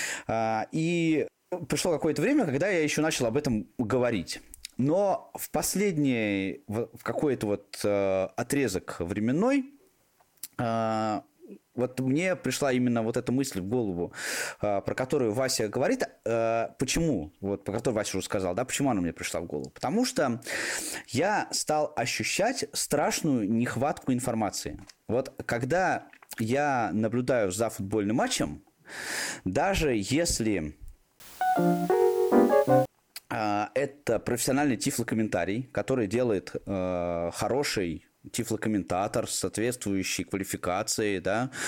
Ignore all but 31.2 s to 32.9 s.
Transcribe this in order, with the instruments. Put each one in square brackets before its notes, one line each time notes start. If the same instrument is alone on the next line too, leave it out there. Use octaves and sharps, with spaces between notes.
[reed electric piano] F#5
F3 D4 F5
F#4 G#4 A#4
G#3 A#3 B3 D4 F4 G4
G#4 C#5 D5 G#5
C3 D4 C5 F#5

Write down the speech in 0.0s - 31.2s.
Э, и пришло какое-то время, когда я еще начал об этом говорить. Но в последний, в какой-то вот э, отрезок временной, э, вот мне пришла именно вот эта мысль в голову, э, про которую Вася говорит. Э, почему? Вот, про которую Вася уже сказал, да, почему она мне пришла в голову? Потому что я стал ощущать страшную нехватку информации. Вот когда я наблюдаю за футбольным матчем, даже если